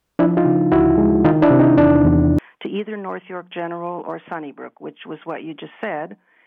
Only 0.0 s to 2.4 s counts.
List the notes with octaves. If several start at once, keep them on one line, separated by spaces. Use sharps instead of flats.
F3 D4 E4
D#4 F4
C#3
D2 E4 F#4
G#3
D#3 D#4 F4
D4 E4
C3
D#4
E2 D4
E2